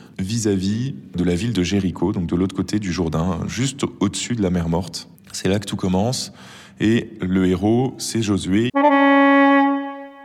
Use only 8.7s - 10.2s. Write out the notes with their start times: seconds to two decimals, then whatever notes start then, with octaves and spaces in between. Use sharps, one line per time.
8.75 C#4
8.83 D4
8.89 C#4